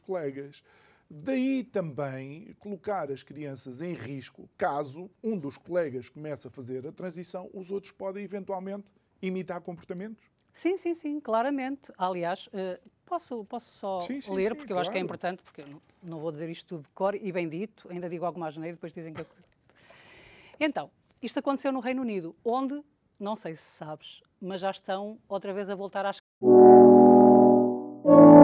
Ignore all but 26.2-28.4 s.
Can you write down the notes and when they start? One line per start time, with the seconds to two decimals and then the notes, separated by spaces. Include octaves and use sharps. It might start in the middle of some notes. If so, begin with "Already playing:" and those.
26.43 B2 G#3 B3 D4 F#4
28.07 A2 E3 B3 D4 C#5